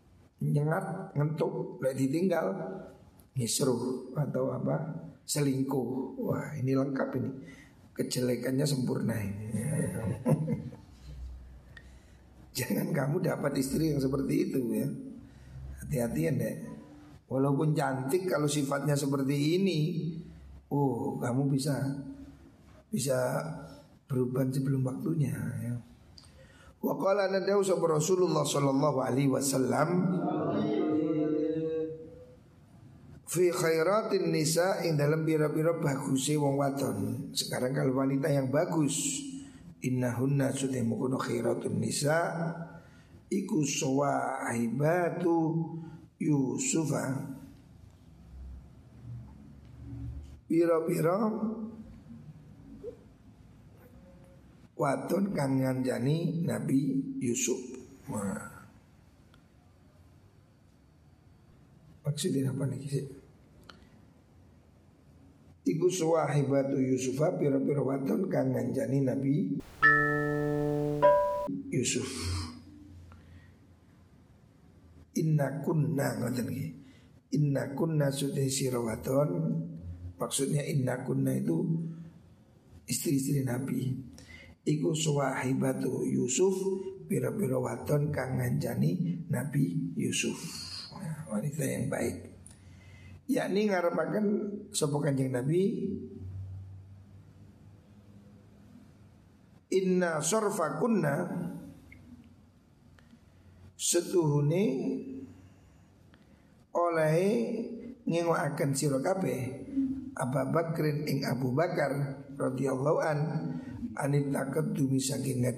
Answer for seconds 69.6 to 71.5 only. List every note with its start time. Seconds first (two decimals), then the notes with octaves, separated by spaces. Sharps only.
69.83 D3 E6 A6 A#6
71.02 C5 D5 B5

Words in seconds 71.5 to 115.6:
Yusuf. Inna kunna ngoten iki. Inna kunna sudah sirawaton Maksudnya inna kunna itu istri-istri Nabi. Iku suwahibatu Yusuf Biro-biro wadon kang ngancani Nabi Yusuf. Nah, Wanita yang baik. Yakni ngarepakan Sopo kanjeng Nabi? Inna sorfa kunna. Setuhune Oleh akan sira kabeh Abu Bakrin ing Abu Bakar radhiyallahu an anit dumi saking